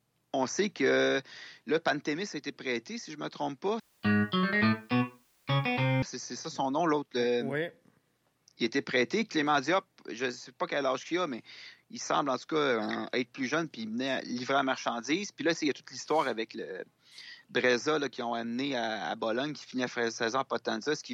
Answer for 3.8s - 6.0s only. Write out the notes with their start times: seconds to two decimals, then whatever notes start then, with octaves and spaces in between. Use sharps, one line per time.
4.05 G#2 G#3
4.33 F#3
4.43 G3
4.53 G#3
4.62 A2 A3
4.91 B2 B3
5.49 C#3 C#4
5.65 B3
5.78 C3 C4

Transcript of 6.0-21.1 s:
C'est ça son nom, l'autre. Oui. Il a été prêté. Clément Diop, je ne sais pas quel âge qu'il a, mais il semble en tout cas être plus jeune, puis il venait à livrer la marchandise. Puis là, il y a toute l'histoire avec le Breza qui ont amené à, Bologne, qui finit à 16 ans à Potenza, ce qui